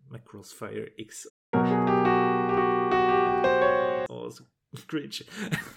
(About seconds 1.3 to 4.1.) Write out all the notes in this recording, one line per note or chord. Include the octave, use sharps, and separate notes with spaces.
B2 F#3 A#4
G#4
G4
F#4
G4
F#4
F#4
G4
G4
C5
C#5